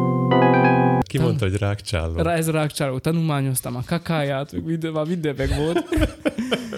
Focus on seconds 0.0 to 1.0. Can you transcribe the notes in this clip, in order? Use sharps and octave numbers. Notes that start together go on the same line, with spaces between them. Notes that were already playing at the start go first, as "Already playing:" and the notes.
Already playing: C3 F3 B3 C6
C3 F3 B3 B5
G#5
G5
G#5